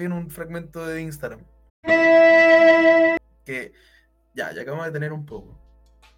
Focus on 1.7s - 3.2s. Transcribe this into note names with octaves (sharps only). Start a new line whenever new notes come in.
E4 E5